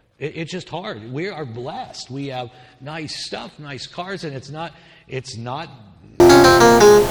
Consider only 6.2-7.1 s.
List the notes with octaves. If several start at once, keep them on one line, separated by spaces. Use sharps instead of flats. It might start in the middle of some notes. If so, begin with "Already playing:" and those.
Already playing: F2 C3 F3
C#4
C4
A#3
G#3